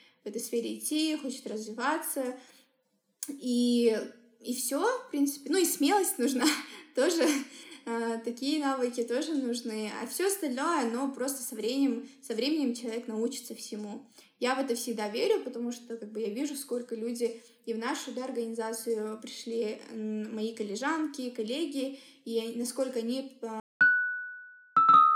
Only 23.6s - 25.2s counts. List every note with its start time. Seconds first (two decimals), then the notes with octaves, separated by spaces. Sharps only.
23.81 F#6
24.77 E6
24.89 E6
24.94 D#6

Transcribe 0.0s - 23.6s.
в этой сфере идти, хочет развиваться, и, и все, в принципе. Ну и смелость нужна тоже. Э, такие навыки тоже нужны. А все остальное, оно просто со временем, со временем человек научится всему. Я в это всегда верю, потому что как бы я вижу, сколько люди и в нашу да, организацию пришли мои коллежанки, коллеги, и насколько они,